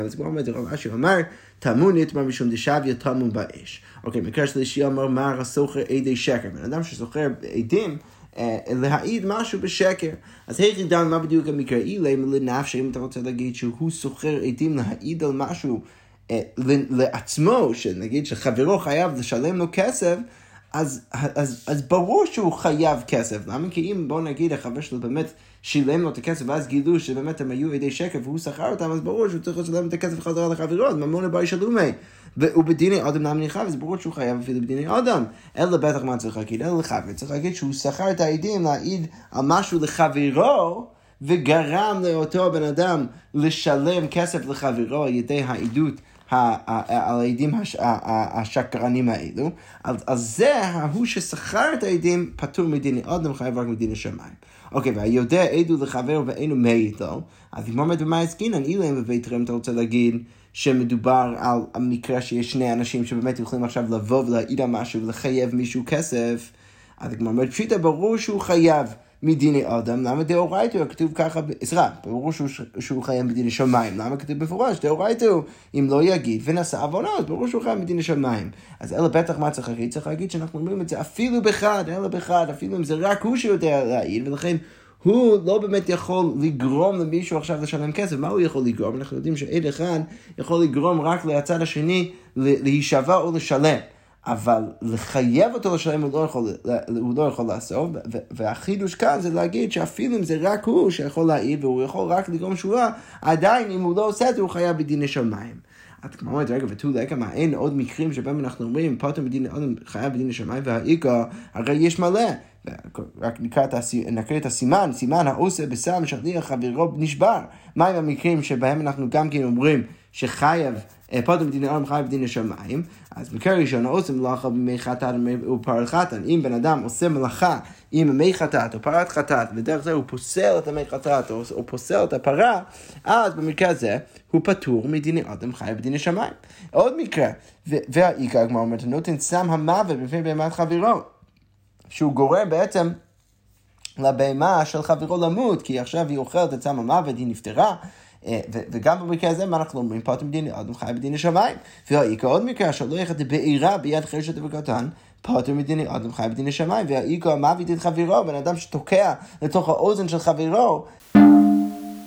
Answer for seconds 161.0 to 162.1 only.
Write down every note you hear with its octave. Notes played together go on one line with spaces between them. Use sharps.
G#3 D4 F5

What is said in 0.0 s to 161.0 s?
אז כמו אומרת רב אשר אמר, טמון יתמר משום דשביה טמון באש. אוקיי, מקרה שלישי אמר, מר הסוחר עדי שקר. בן אדם שסוחר עדים, אה, להעיד משהו בשקר. אז היכי דן, מה בדיוק המקרה? אילי לנפשי, אם אתה רוצה להגיד שהוא סוחר עדים להעיד על משהו אה, לעצמו, שנגיד שחברו חייב לשלם לו כסף, אז, אז, אז ברור שהוא חייב כסף. למה? כי אם בוא נגיד החבר שלו באמת שילם לו את הכסף ואז גילו שבאמת הם היו ידי שקר והוא שכר אותם, אז ברור שהוא צריך לשלם את הכסף חזרה לחברו, אז ממון הבא ישלומי. ובדיני אדם נמי חייב, אז ברור שהוא חייב אפילו בדיני אדם. אלא בטח מה צריך להגיד? אלא לחבר, צריך להגיד שהוא שכר את העדים להעיד על משהו לחברו. וגרם לאותו בן אדם לשלם כסף לחברו על ידי העדות על העדים השקרנים האלו, אז זה ההוא ששכר את העדים פטור מדיני אדם חייב רק מדיני שמיים. אוקיי, והיודע עדו לחבר ואינו מעיד לו, אז אם עומד במה עסקינן, בבית רם אתה רוצה להגיד שמדובר על המקרה שיש שני אנשים שבאמת יכולים עכשיו לבוא ולהעיד על משהו ולחייב מישהו כסף, אז כמו אומרת פשיטה ברור שהוא חייב. מדיני אדם, למה דאורייתו כתוב ככה, סליחה, ברור שהוא, שהוא חייב מדיני שמיים, למה כתוב בפורש, דאורייתו, אם לא יגיד ונשא עוונות, ברור שהוא חייב מדיני שמיים. אז אלא בטח מה צריך להגיד? צריך להגיד שאנחנו אומרים את זה אפילו בחד, אלא בחד, אפילו אם זה רק הוא שיודע להעיד, ולכן הוא לא באמת יכול לגרום למישהו עכשיו לשלם כסף, מה הוא יכול לגרום? אנחנו יודעים שעד אחד יכול לגרום רק לצד השני להישבע או לשלם. אבל לחייב אותו לשלם הוא לא יכול, הוא לא יכול לעשות, והחידוש כאן זה להגיד שאפילו אם זה רק הוא שיכול להעיד והוא יכול רק לגרום שורה, עדיין אם הוא לא עושה את זה הוא חייב בדיני שמיים. את כמו אומרת, רגע, ותו לקה, מה, אין עוד מקרים שבהם אנחנו אומרים, פתאום בדיני, חייב בדיני שמיים, והאיכא, הרי יש מלא. רק נקרא את הסימן, סימן העושה בשר משכליח חברו נשבר. מה עם המקרים שבהם אנחנו גם כן אומרים שחייב, אה, פוטר בדיני עולם חייב בדיני שמיים, אז מקרה ראשון, עושה מלאכה במי חטאת ופרת חטאת. אם בן אדם עושה מלאכה עם מי חטאת או פרת חטאת, ודרך זה הוא פוסל את המי חטאת או, או פוסל את הפרה, אז במקרה הזה הוא פטור מדיני אדם חייב בדיני שמיים. עוד מקרה, והאיכא, הגמרא אומרת, נותן סם המוות בפני בהמת חברו, שהוא גורם בעצם לבהמה של חברו למות, כי עכשיו היא אוכלת את סם המוות, היא נפטרה. אה, וגם במקרה הזה, מה אנחנו אומרים? פוטר מדיני אדם חי בדיני שמיים. והאיכא עוד מקרה, שולח את הבעירה ביד חשת וקטן, פוטר מדיני אדם חי בדיני שמיים. והאיכא מוות את חברו, בן אדם שתוקע לתוך האוזן של חברו,